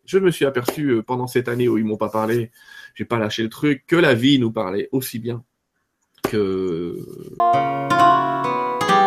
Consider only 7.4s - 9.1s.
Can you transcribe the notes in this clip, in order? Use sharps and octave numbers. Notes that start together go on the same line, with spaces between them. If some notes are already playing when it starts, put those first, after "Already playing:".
Already playing: A#3 F4
C#3
F4
E4 F#4
B3
G#4
G3 G4